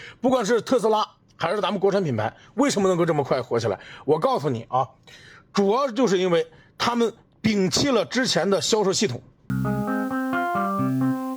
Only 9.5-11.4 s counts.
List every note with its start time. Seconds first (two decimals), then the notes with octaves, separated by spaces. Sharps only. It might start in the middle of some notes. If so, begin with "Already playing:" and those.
Already playing: C2
9.65 G#3
9.87 C4
10.11 C4
10.33 F4
10.55 G3
10.79 C3
11.01 C4